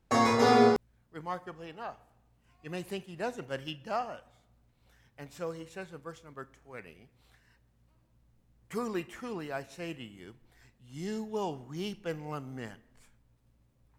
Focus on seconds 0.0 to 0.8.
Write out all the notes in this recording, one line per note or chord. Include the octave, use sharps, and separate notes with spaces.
A#2 A#3 C#5
B4
A#2 G#3 B3 A#4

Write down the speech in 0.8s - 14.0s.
remarkably enough. You may think he doesn't, but he does. And so he says in verse number 20, Truly, truly, I say to you, you will weep and lament,